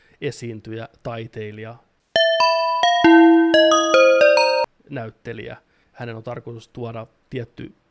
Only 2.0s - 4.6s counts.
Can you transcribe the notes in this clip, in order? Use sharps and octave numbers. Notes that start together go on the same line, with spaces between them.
E5
B5
F5
E4
D#5
D#6
C5
D5
A#5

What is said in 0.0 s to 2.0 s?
esiintyjä, taiteilija,